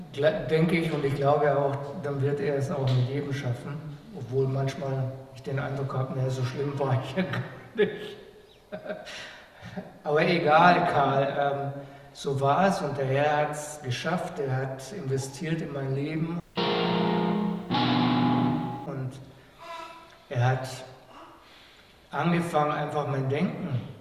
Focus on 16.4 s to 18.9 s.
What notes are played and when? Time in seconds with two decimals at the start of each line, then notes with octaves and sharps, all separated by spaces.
16.57 F3 G#3 A#4
17.70 F2 B2 D#3 D4 G#5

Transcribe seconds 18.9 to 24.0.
und er hat angefangen, einfach mein Denken,